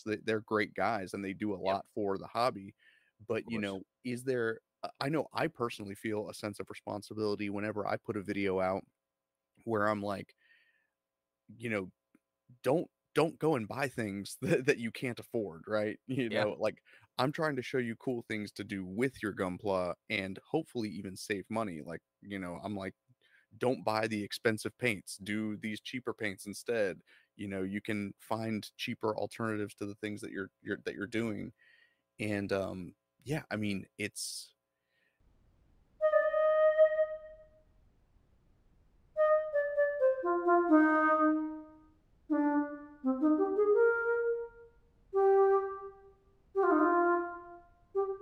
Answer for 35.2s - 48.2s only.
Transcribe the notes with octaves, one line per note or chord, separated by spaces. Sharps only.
D#5
D5
D#5
D#5
D5
D5
C5
F4
F4
D#4
D#4
D4
C4
D#4
G4
G#4
A#4
G4
G4
F4
D#4
F4
G4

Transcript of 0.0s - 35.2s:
They, they're great guys and they do a lot for the hobby but you know is there i know i personally feel a sense of responsibility whenever i put a video out where i'm like you know don't don't go and buy things that, that you can't afford right? You Yeah. know like i'm trying to show you cool things to do with your gunpla and hopefully even save money like you know i'm like don't buy the expensive paints do these cheaper paints instead. You know you can find cheaper alternatives to the things that you're, you're that you're doing. And um yeah i mean it's